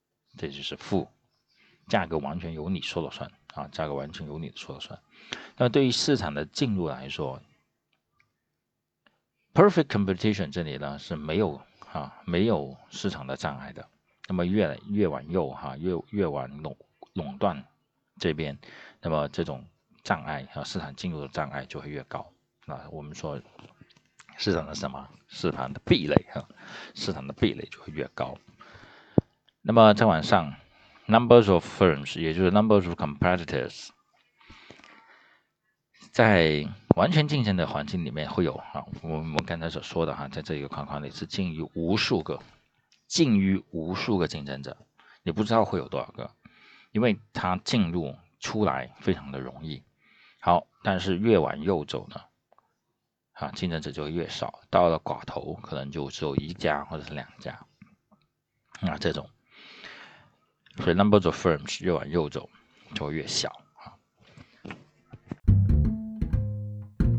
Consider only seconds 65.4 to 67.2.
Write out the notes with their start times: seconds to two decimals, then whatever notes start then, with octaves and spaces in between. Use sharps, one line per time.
65.48 G2 E3
65.69 A1 D2
65.85 A3
66.21 E3
66.33 G#2
67.00 A#2 F3